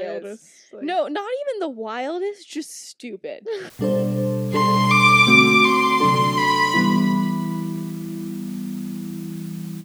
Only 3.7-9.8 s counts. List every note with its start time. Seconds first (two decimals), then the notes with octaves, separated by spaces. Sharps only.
3.79 B2 G3 D4 A4 C5
4.53 B2 G3 D4 A4 C6
4.90 D6
5.26 D3 A3 C4 F#4
5.64 C6
6.00 C3 F#3 A3 D4 A4
6.38 B5
6.74 E3 G3 B3 E4